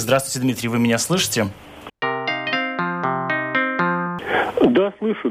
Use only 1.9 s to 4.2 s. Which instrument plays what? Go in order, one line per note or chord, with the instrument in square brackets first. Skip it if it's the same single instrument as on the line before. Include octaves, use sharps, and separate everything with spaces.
[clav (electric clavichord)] C3 A#4
D#4 F5
D#5
C4 F5
F3
C3
D#4
C4
F3